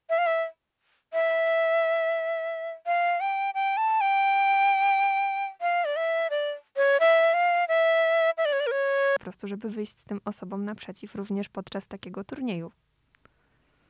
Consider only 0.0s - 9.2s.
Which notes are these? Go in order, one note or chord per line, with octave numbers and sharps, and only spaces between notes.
E5
F5
E5
E5
F5
G5
G5
A5
G5
F5
D5
E5
D5
C#5
E5
F5
E5
E5
D5
C#5
D5
A#4
C#5